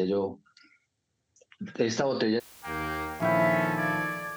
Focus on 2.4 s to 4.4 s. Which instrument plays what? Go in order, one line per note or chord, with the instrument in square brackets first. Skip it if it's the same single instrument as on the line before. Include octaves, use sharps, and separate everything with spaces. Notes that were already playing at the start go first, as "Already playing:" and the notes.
[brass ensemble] D#2 G5 [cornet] A#3
[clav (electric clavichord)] A#1 E4 G5 [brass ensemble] D#3 F3 A4 [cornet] C#4 [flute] E5
[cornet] D5 [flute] G#6